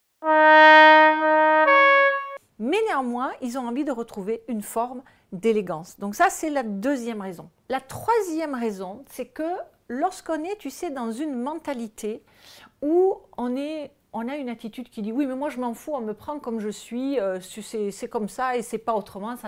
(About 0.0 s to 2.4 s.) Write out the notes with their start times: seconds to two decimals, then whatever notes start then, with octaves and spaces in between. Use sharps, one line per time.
0.25 D#4
1.19 D#4
1.66 C#5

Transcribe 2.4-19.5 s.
mais néanmoins, ils ont envie de retrouver une forme d'élégance. Donc ça, c'est la deuxième raison. La troisième raison, c'est que lorsqu'on est, tu sais, dans une mentalité où on est on a une attitude qui dit oui mais moi je m'en fous, on me prend comme je suis, euh, c'est comme ça et c'est pas autrement, ça